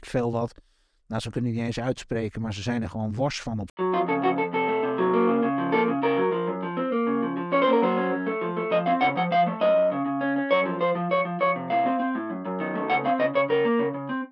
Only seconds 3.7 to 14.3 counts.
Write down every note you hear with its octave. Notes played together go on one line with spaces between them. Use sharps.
F#3
F2 F4
C#3 A4
F2 F#4
F2 A4
C3 A4
A3
C3
F#3
A#3
C#3
C#3
F3
A#3 A4
C#3
C#3 A#4
F#3
F3
F#2
F3
C4
A#3
C#3
F3
F3
C#4 C#5
C5
A#3
A#4
F#3 C5
C#4
F#2
A3
F3
A3
F3 D#5
C4 F5
C#3 F#5
F3 F#5
F3 F5
A3
F#2 D#5
F#2
C#3
C#3
C#4
C#4
F#2 C#5
F3
F3 C5
F3
F3 C#5
F3
F3 C#5
C3
A2 F5
C4
C4
A2
F#2
F#2
D#3
A3
C#3 F#5
C4 F5
C#3 D#5
C#3 C#5
C#3 A#4
A#3
C#3
C#3
C4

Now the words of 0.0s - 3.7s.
veel wat. Nou, ze kunnen het niet eens uitspreken, maar ze zijn er gewoon wars van op